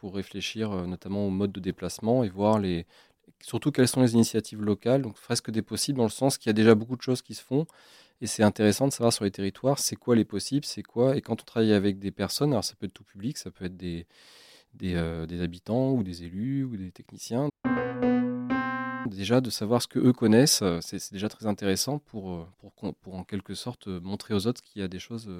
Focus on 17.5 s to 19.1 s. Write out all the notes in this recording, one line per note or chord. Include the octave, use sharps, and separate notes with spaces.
B2 C4
B3
B3
C4